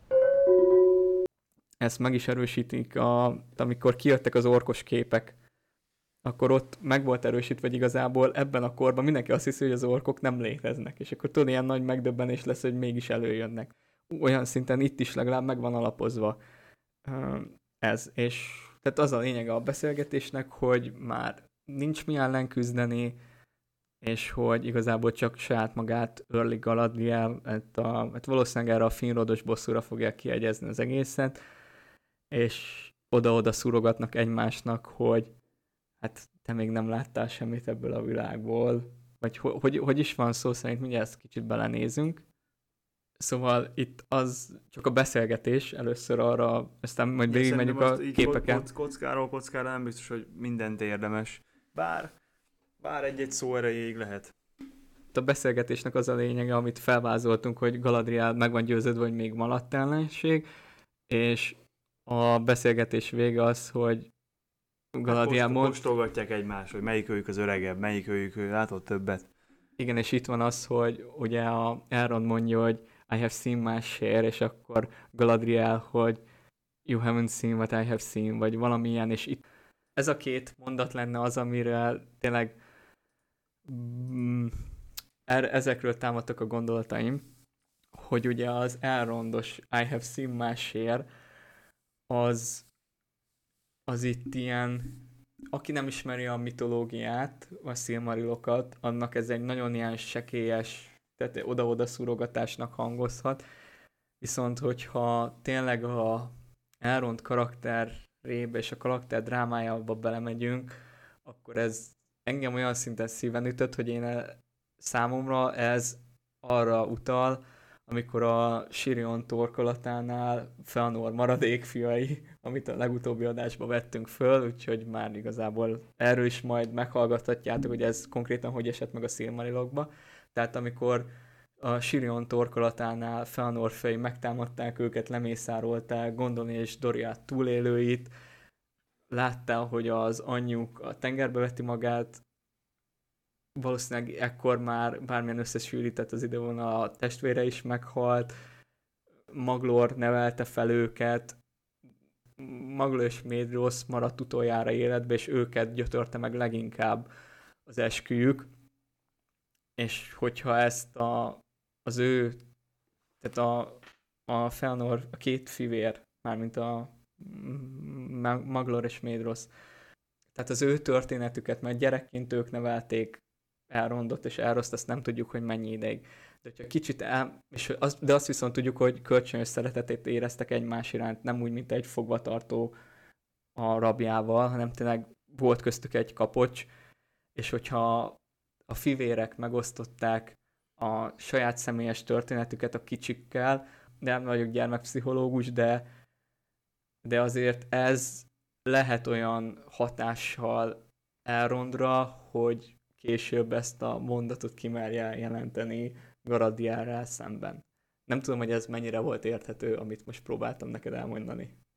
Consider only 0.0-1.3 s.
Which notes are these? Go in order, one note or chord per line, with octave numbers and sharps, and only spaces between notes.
C5
C#5
C#5
F#4
F4
F#4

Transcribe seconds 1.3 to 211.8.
ezt meg is erősítik, a, amikor kijöttek az orkos képek akkor ott meg volt erősítve, hogy igazából ebben a korban mindenki azt hiszi, hogy az orkok nem léteznek, és akkor tudod, ilyen nagy megdöbbenés lesz, hogy mégis előjönnek. Olyan szinten itt is legalább meg van alapozva ez, és tehát az a lényege a beszélgetésnek, hogy már nincs mi ellen küzdeni, és hogy igazából csak saját magát örli Galadriel, hát, a, hát valószínűleg erre a finrodos bosszúra fogják kiegyezni az egészet, és oda-oda szurogatnak egymásnak, hogy hát te még nem láttál semmit ebből a világból, vagy hogy, hogy, hogy is van szó szerint, mindjárt ezt kicsit belenézünk. Szóval itt az csak a beszélgetés először arra, aztán majd végigmegyünk a képeken. Kock, kockáról kockára nem biztos, hogy mindent érdemes. Bár, bár egy-egy szó erejéig lehet. A beszélgetésnek az a lényege, amit felvázoltunk, hogy Galadriel meg van győződve, hogy még malatt ellenség, és a beszélgetés vége az, hogy Galadriel mond... Kóstolgatják egymást, hogy melyik őjük az öregebb, melyik őjük látott többet. Igen, és itt van az, hogy ugye a Elrond mondja, hogy I have seen my share, és akkor Galadriel, hogy you haven't seen what I have seen, vagy valamilyen, és itt ez a két mondat lenne az, amire tényleg mm, er, ezekről támadtak a gondolataim, hogy ugye az elrondos I have seen my share, az az itt ilyen aki nem ismeri a mitológiát, a szilmarilokat, annak ez egy nagyon ilyen sekélyes, tehát oda-oda szúrogatásnak hangozhat. Viszont, hogyha tényleg a elront karakterébe és a karakter drámájába belemegyünk, akkor ez engem olyan szinten szíven ütött, hogy én el, számomra ez arra utal, amikor a Sirion torkolatánál Feanor maradék fiai, amit a legutóbbi adásban vettünk föl, úgyhogy már igazából erről is majd meghallgathatjátok, hogy ez konkrétan hogy esett meg a Silmarilokba. Tehát amikor a Sirion torkolatánál Feanor fej megtámadták őket, lemészárolták Gondoni és Doriát túlélőit, láttál, hogy az anyjuk a tengerbe veti magát, valószínűleg ekkor már bármilyen összesűrített az időn a testvére is meghalt, Maglor nevelte fel őket, Maglor és Médrosz maradt utoljára életbe, és őket gyötörte meg leginkább az esküjük, és hogyha ezt a, az ő, tehát a, a Felnor, a két fivér, mármint a Maglor és Médrosz, tehát az ő történetüket, mert gyerekként ők nevelték elrondott és elroszt, azt nem tudjuk, hogy mennyi ideig. De hogyha kicsit el, és az, de azt viszont tudjuk, hogy kölcsönös szeretetét éreztek egymás iránt, nem úgy, mint egy fogvatartó a rabjával, hanem tényleg volt köztük egy kapocs, és hogyha a fivérek megosztották a saját személyes történetüket a kicsikkel, nem vagyok gyermekpszichológus, de, de azért ez lehet olyan hatással elrondra, hogy később ezt a mondatot kimerje jelenteni Garadiárral szemben. Nem tudom, hogy ez mennyire volt érthető, amit most próbáltam neked elmondani,